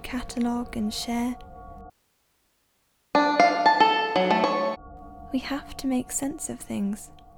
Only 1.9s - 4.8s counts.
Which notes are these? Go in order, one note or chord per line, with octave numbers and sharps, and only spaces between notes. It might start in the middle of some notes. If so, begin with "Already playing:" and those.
D4
F5
A5
A4
F#3
A3
C#5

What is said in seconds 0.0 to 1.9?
catalogue and share.